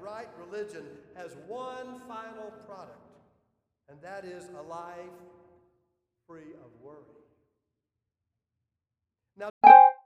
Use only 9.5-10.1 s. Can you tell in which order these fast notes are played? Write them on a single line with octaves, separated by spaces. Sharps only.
G#5 G5 C5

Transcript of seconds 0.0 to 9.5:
right religion has one final product, and that is a life free of worry. Now,